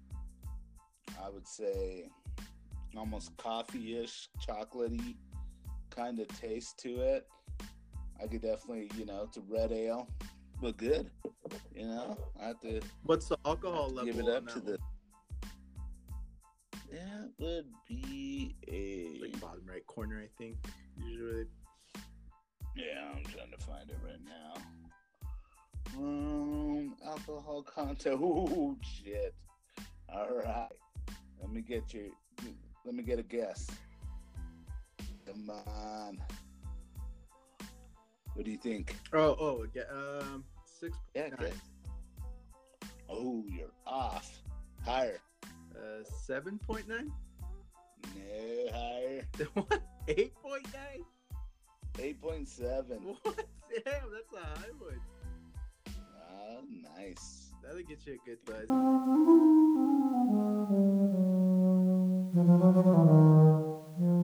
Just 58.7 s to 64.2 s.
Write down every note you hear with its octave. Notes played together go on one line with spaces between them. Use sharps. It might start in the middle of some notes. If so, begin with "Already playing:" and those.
Already playing: C4
C4
D#4
E4
D#4
C4
C#4
C4
B3
G#3
G3
F#3
F3
F3
F#3
F#3
F#3
E3
D#3
F3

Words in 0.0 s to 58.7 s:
I would say, almost coffee ish, chocolatey kind of taste to it. I could definitely, you know, it's a red ale, but good. You know, I have to What's the alcohol level? give it up to the. That would be a. like bottom right corner, I think. Usually. Yeah, I'm trying to find it right now. Um, alcohol content. Oh shit. All right. Let me get your. Let me get a guess. Come on. What do you think? Oh, oh, yeah. Um, six. Yeah, guess. Oh, you're off. Higher. Uh, seven point nine. No, higher. what? Eight point nine. 8.7. What? Damn, that's a high one. Ah, nice. That'll get you a good buzz.